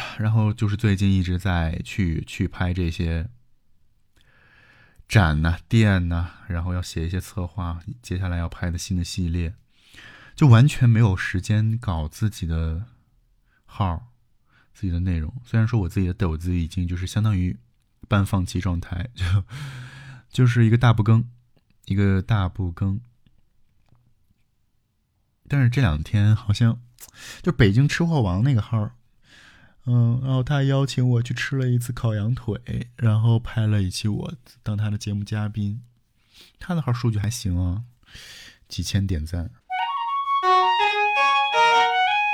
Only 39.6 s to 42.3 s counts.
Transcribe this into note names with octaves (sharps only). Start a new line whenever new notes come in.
F#5
A#5
C#6
A#5
C#6
C#6
F#4 C#6
A#5
G#4 G#5
C#5
A#4 D#5
F#5
F#5
G#5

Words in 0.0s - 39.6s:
然后就是最近一直在去去拍这些展呐、店呐，然后要写一些策划，接下来要拍的新的系列，就完全没有时间搞自己的号、自己的内容。虽然说我自己的抖子已经就是相当于半放弃状态， 就就是一个大不更，一个大不更。但是这两天好像。就北京吃货王那个号，嗯，然后他邀请我去吃了一次烤羊腿，然后拍了一期我当他的节目嘉宾。他的号数据还行啊，几千点赞。